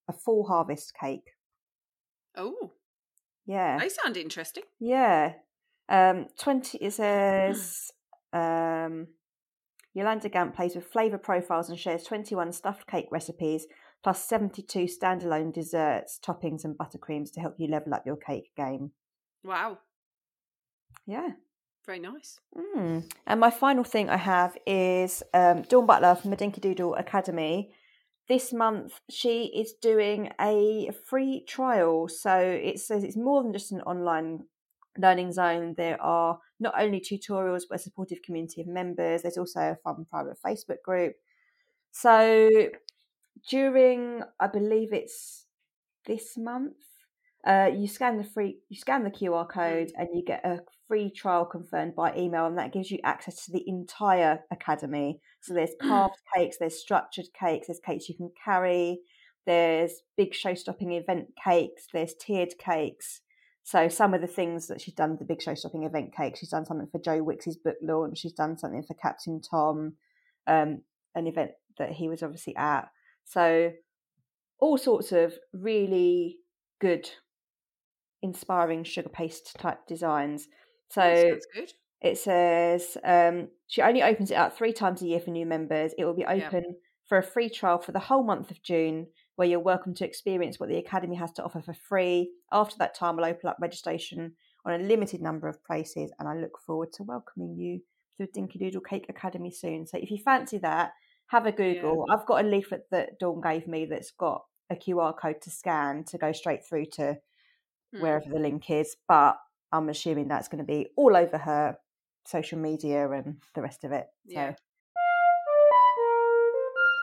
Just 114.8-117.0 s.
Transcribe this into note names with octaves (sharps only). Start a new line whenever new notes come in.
F5
D5
B5
A#4
C5
F6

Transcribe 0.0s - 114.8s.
a full harvest cake. Oh, Yeah, they sound interesting. yeah. Um, twenty. It says um, Yolanda Gampp plays with flavour profiles and shares 21 stuffed cake recipes plus 72 standalone desserts, toppings, and buttercreams to help you level up your cake game. Wow, Yeah. very nice. Mm. And my final thing I have is um, Dawn Butler from the Dinky Doodle Academy. This month, she is doing a free trial. So it says it's more than just an online learning zone. There are not only tutorials, but a supportive community of members. There's also a fun private Facebook group. So during, I believe it's this month, uh, you scan the free, you scan the QR code, and you get a free trial confirmed by email, and that gives you access to the entire academy. So there's carved cakes, there's structured cakes, there's cakes you can carry, there's big show-stopping event cakes, there's tiered cakes. So some of the things that she's done, the big show-stopping event cake, she's done something for Joe Wicks's book launch, she's done something for Captain Tom, um, an event that he was obviously at. So all sorts of really good, inspiring sugar paste type designs. So it says um, she only opens it up three times a year for new members. It will be Yeah. open for a free trial for the whole month of June, where you're welcome to experience what the Academy has to offer for free. After that time, we'll open up registration on a limited number of places, and I look forward to welcoming you to Dinky Doodle Cake Academy soon. So if you fancy that, have a Google. I've got a leaflet that Dawn gave me that's got a QR code to scan to go straight through to Hmm. wherever the link is, but I'm assuming that's going to be all over her social media and the rest of it. So, Yeah.